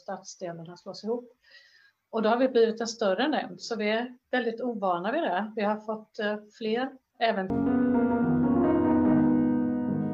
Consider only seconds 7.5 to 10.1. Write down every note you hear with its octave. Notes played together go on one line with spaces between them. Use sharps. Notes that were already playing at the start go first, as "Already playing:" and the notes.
Already playing: F#2 C#3 A#3
B3
A#3
A#3
F2 D#3 B3
A#3 C#4
F4
B3 D#4
B3 D#4
G#2 D#3 B3 D#4
G#2 D#3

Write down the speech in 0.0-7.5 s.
stadsdelarna slås ihop. Och då har vi blivit en större nämnd, så vi är väldigt ovana vid det. Vi har fått eh, fler, även